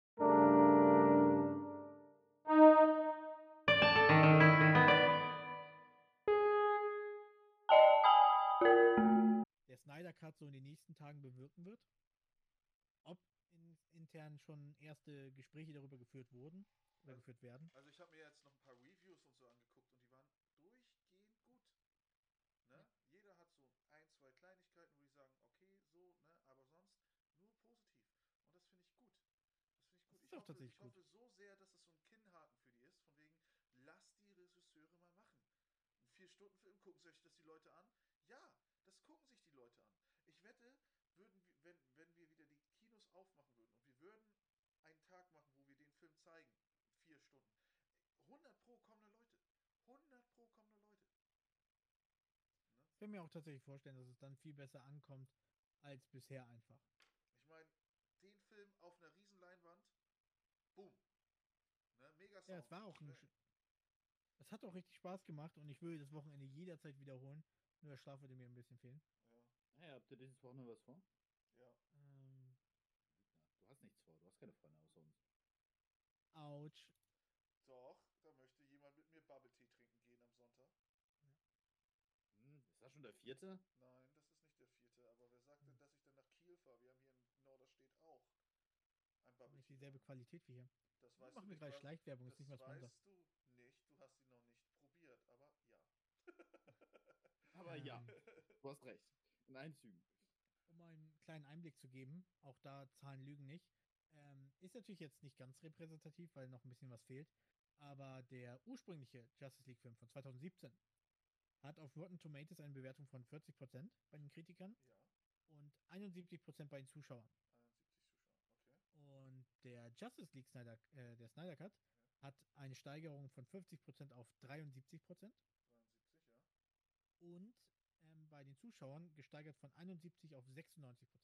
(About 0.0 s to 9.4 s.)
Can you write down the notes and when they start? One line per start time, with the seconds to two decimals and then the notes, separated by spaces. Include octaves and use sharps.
0.20 G2 C#3 A3 D4 A#4
2.47 D#4
3.68 D5
3.82 A5
3.96 A4
4.09 D#3
4.23 D#3
4.40 E4
4.61 D#3
4.75 B3
4.88 D5
6.28 G#4
7.69 D5 D#5 G5 A5
8.04 G5 G#5 B5 D#6
8.61 F4 A#4
8.97 A3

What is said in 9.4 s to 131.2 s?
der Snyder Cut so in den nächsten Tagen bewirken wird. Ob in, intern schon erste Gespräche darüber geführt wurden oder Also- geführt werden. Also ich habe mir jetzt noch ein paar Reviews und so angeguckt und die waren durchgehend gut. Ne? Ja. Jeder hat so ein, zwei Kleinigkeiten, wo die sagen, okay, so, ne, aber sonst nur positiv. Und das finde ich gut. Das finde ich gut. ist ich auch hoffe, tatsächlich ich hoffe so sehr, dass es so ein Kinnhaken für die ist, von wegen, lasst die Regisseure mal machen. Ein Vier-Stunden-Film, gucken sich das die Leute an? Ja, das gucken sich die Leute an. Ich wette, würden wir, wenn, wenn wir wieder die Kinos aufmachen würden und wir würden einen Tag machen, wo wir den Film zeigen, vier Stunden, 100 pro kommende Leute. 100 pro kommende Leute. Ne? Ich kann mir auch tatsächlich vorstellen, dass es dann viel besser ankommt als bisher einfach. Ich meine, den Film auf einer riesen Leinwand, boom. Ne? Mega Sound. Ja, es war auch ein. Es hat auch richtig Spaß gemacht und ich würde das Wochenende jederzeit wiederholen. Nur der Schlaf würde mir ein bisschen fehlen. Ja, Hey, habt ihr dieses Wochenende was vor? ja. Ähm. Du hast nichts vor, du hast keine Freunde außer uns. ouch. Doch, da möchte jemand mit mir Bubble Tea trinken gehen am Sonntag. Hm, ist das schon der vierte? Nein, das ist nicht der vierte, aber wer sagt denn, dass ich dann nach Kiel fahre? Wir haben hier in Norderstedt auch ein Bubble Nicht Tea. dieselbe Laden. Qualität wie hier. Das weißt machst du mir nicht, gerade weil- Schleichwerbung, Das ist nicht mal Sponsor. weißt du nicht, du hast sie noch nicht probiert, aber ja. Aber ja, Ähm, du hast recht. In Einzügen. um einen kleinen Einblick zu geben, auch da Zahlen lügen nicht, ähm, ist natürlich jetzt nicht ganz repräsentativ, weil noch ein bisschen was fehlt. Aber der ursprüngliche Justice League-Film von 2017 hat auf Rotten Tomatoes eine Bewertung von 40% bei den Kritikern Ja, und 71% bei den Zuschauern. 71 Zuschauer, okay. Und der Justice League Snyder, äh, der Snyder Cut hat eine Steigerung von 50% auf 73% 73, ja. und ähm, bei den Zuschauern gesteigert von 71 auf 96%.